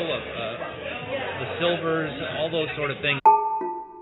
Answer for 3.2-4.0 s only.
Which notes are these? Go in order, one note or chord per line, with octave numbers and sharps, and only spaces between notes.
G#4 A5
F4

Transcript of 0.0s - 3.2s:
A, a, the silvers, all those sort of things.